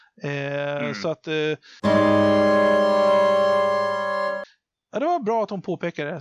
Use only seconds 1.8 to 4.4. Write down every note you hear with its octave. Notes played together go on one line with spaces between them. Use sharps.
G#2 G3 G#3 C#5 C6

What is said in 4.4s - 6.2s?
ja, det var bra att hon påpekade det.